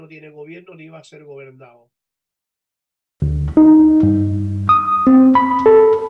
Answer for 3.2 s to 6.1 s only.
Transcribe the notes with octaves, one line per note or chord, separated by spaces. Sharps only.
D2
D#4
G2
D#6
C4
B5
A4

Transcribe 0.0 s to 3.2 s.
no tiene gobierno ni va a ser gobernado.